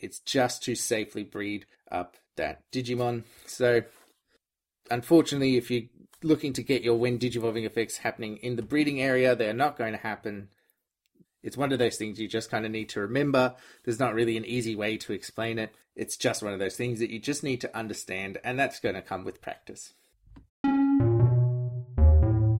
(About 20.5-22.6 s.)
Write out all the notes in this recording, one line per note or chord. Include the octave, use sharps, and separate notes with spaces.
C#4
A#2
B2
D#2
A2